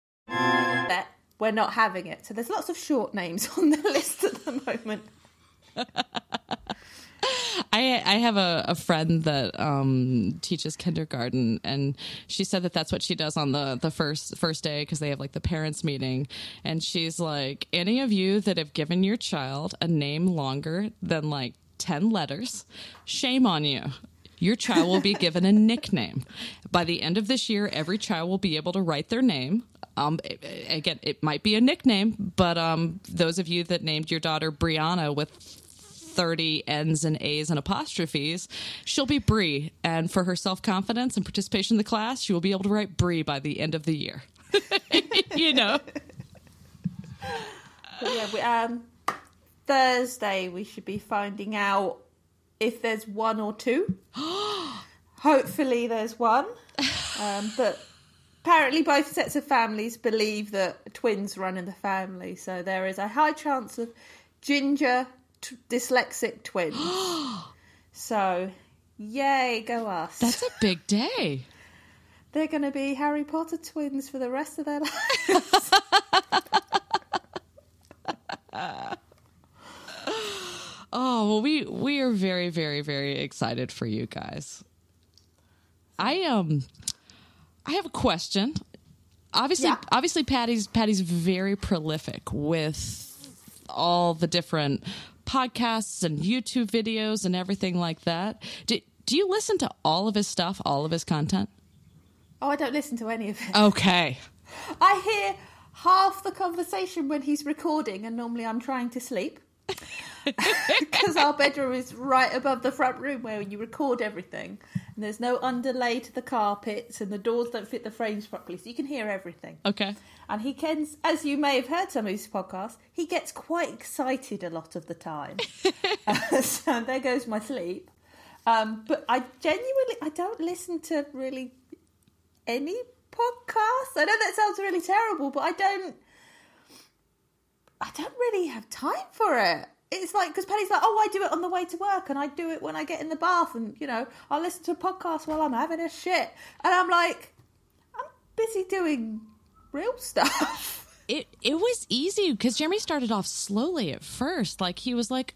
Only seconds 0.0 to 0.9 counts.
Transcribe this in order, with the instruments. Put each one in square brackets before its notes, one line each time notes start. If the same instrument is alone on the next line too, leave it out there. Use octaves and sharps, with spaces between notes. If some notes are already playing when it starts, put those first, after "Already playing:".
[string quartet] B2 C4 F4 A5 C6 G#6